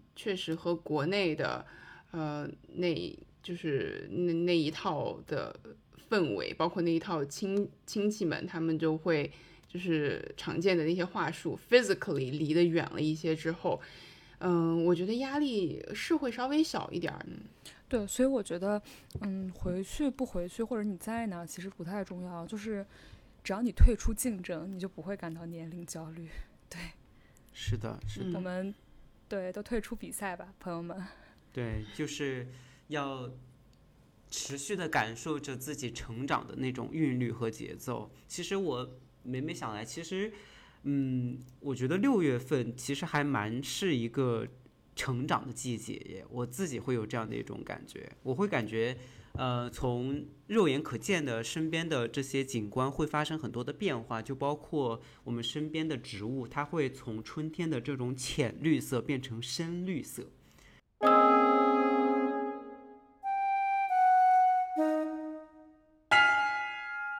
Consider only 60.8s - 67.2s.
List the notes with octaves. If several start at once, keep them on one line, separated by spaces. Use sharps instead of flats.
A#3 C4 C#4 G#4 D#5 D#6 E6
G5
F#5
D#4
G#5 F6 B6 C7 F7